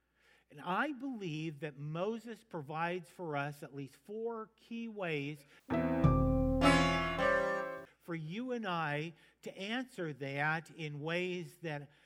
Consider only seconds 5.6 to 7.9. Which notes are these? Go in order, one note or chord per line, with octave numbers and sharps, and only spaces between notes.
E2 E3 C4 E5
E1 B2 D#3 D6
E3 C#4 F4 F5 G#5 E6
G3 C5 C#5 D6